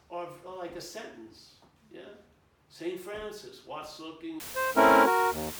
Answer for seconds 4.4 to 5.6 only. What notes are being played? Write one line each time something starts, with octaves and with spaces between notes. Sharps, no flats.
C5
A3 C4 C#4 E4 A#4
F#4 A#4
D#2